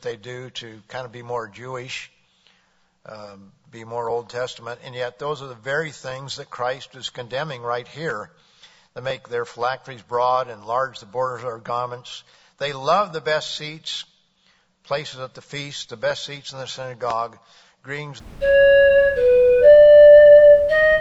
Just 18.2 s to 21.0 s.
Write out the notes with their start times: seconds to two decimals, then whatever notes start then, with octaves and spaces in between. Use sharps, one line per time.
18.41 C#5
19.16 B4
19.62 D5
20.69 D#5